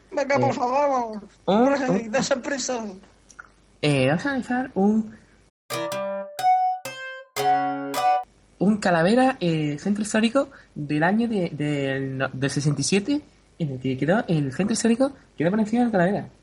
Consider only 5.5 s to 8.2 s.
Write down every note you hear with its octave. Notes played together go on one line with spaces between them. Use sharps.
E3 A#4 D5
G3
F#5
C5
C#3 C#4 F#5
B4 D5 D#5 F#5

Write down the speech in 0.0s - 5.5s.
Venga, Eh, por favor. un- Ay, un- De sorpresa. eh, vamos a analizar un,